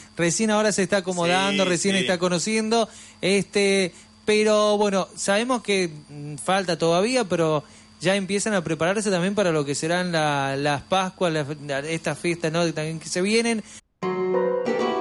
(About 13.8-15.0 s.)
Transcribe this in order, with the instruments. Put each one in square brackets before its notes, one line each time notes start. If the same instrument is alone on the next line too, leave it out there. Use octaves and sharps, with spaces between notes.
[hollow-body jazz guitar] F#3 [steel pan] C6
[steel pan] B4 C5 A#5
[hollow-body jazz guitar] A#3 G4 A4
E4 F#4 G4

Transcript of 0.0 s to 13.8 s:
recién ahora se está acomodando, recién está conociendo. Este, pero bueno, sabemos que mm, falta todavía, pero ya empiezan a prepararse también para lo que serán las Pascuas, estas fiestas ¿no? también que se vienen.